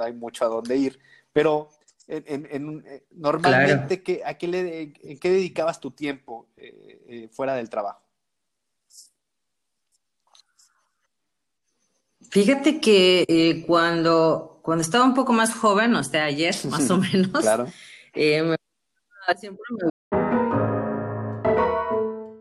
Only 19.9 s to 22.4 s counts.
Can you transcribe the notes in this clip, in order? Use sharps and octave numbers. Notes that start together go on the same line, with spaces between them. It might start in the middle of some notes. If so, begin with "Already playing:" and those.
E2 G3 G#3
A#3 A#4 B4
A1 C#3 C5 D#6
D#2 F#3 A3 E5 B5
A#4 B4 E5 B5 C#6
A3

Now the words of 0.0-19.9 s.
hay mucho a dónde ir, pero en, eh, normalmente, ¿a qué, le, ¿en qué dedicabas tu tiempo eh, eh, fuera del trabajo? Fíjate que cuando, cuando estaba un poco más joven, o sea, ayer más o menos, claro. Siempre me